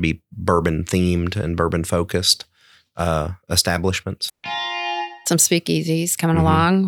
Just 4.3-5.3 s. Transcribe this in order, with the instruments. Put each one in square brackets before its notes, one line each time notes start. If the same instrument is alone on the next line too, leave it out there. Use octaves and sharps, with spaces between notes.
[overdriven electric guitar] F4 [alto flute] G#5 [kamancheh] A#5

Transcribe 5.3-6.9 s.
Some speakeasies coming Mhm. along.